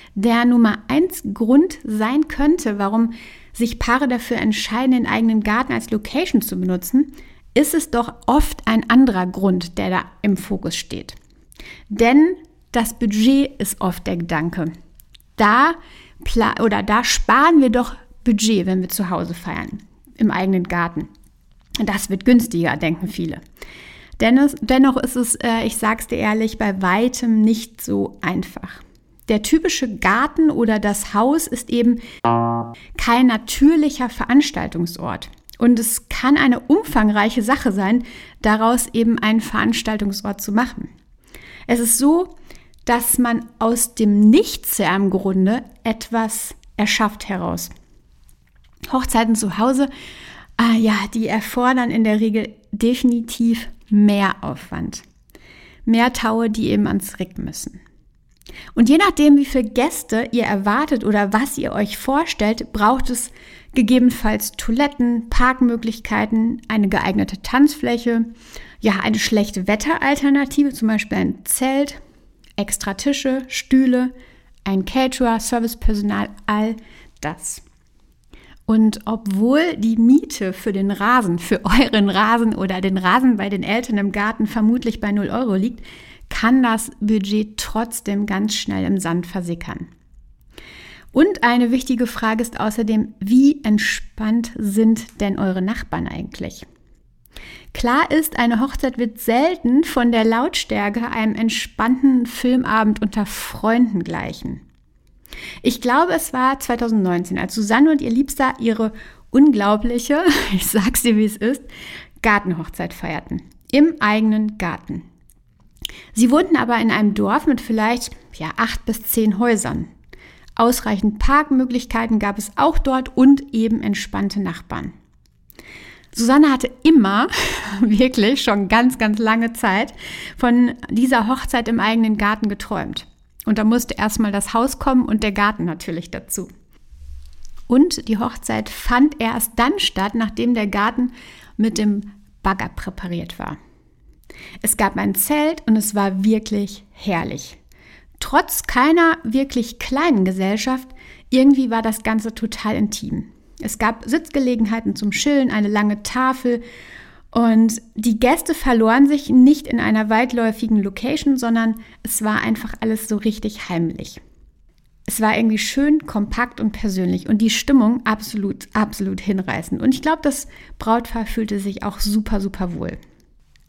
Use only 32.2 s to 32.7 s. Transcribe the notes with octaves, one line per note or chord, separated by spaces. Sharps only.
A#2